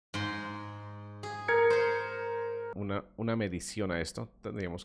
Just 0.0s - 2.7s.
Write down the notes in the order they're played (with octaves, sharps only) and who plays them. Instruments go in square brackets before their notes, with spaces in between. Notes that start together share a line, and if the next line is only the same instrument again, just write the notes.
[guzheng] G#2 C6
G#4
[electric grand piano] A#4 G#6 C#7
[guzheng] C5 C6